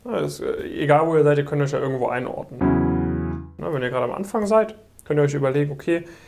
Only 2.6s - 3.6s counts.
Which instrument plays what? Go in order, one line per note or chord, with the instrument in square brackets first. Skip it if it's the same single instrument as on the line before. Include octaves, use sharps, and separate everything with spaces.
[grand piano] E2 C#3 F#3 C#4 E4